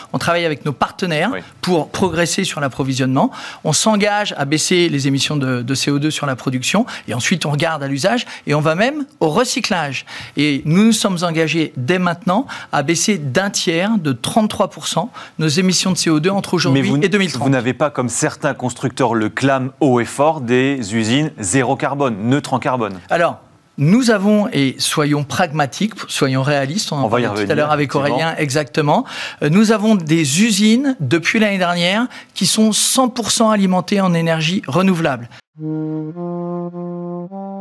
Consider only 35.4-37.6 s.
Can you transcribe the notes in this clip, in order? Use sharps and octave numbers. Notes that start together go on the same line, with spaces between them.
D#3
F3
F3
G3